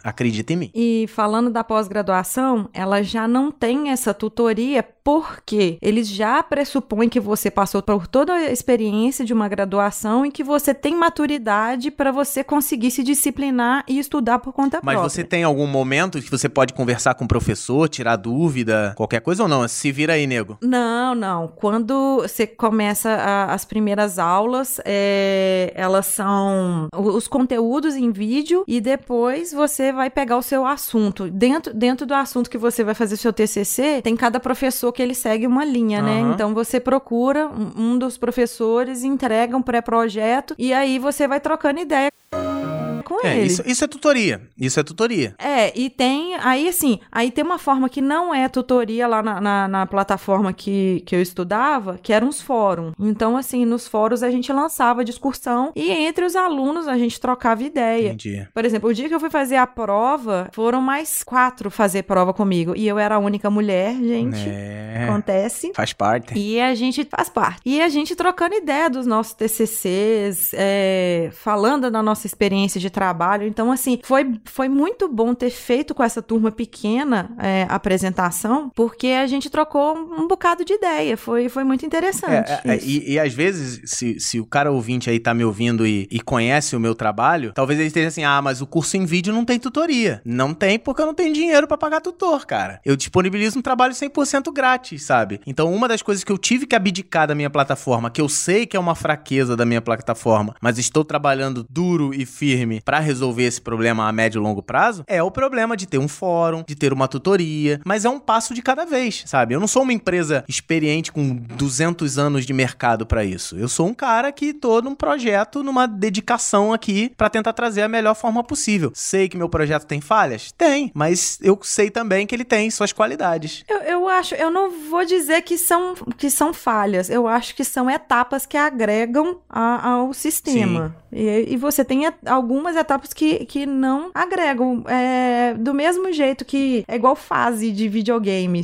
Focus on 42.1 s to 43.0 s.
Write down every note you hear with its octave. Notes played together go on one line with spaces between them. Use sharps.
F#2 D#5
C#4
D#3
A#3